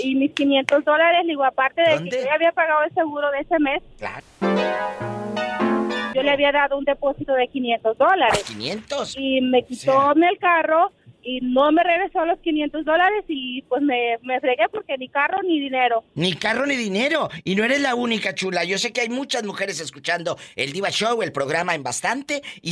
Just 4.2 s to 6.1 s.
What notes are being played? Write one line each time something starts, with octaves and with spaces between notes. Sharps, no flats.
G3 C4 F4 A4 C5 D5
B4 C5 D#5 F#5 G#5 A#5
A#2 G#3
D#5 F#5 A5 A#5
A#2 A3 C4 C#4 F4
B4 D5 G#5 A#5 A6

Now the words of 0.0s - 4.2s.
y, mis 500 dólares, le digo, aparte de ¿Dónde? que yo había pagado el seguro de ese mes, Claro.